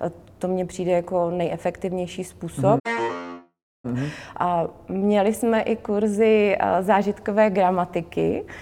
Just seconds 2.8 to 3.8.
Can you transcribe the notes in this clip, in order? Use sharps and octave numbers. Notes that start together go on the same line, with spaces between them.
A#3
A#2
F2